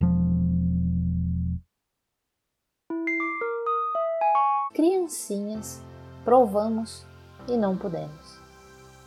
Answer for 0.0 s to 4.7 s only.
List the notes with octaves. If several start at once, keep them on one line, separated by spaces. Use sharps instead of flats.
E1 F3
E4
C7
D6
A#4
D#6
E5
G#5
C#6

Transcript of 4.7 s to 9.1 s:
criancinhas, provamos e não pudemos.